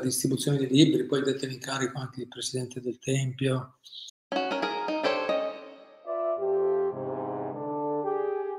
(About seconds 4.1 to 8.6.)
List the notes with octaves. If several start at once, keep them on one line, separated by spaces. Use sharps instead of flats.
C#4 F#4
C#4 A#4
G#4 A#4
D#4
D4 G4 A4 C5 C#5
C#4 D#5
F4 B4 D5 E5
F2 G4
E2 G#2 C3
D3 D4 A4
G4 G#4